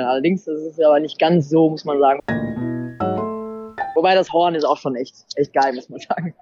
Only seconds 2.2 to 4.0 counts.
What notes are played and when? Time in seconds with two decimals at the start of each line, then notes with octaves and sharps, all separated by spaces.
2.28 A1 D2 A#2 G#6 A#6
2.56 B2 E4
3.00 G#2 F#3 C#5 F#5 E6
3.16 A3 C6
3.78 G5 A6